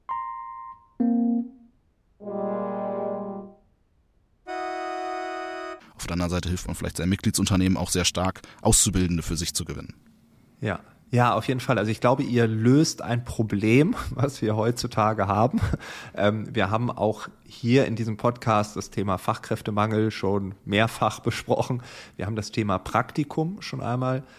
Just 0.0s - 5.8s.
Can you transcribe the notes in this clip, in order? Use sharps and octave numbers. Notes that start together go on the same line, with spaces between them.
A#5 C6
A#3 C4
A#2 G3 G#3
E4 F#4 D#5 F#5 D#6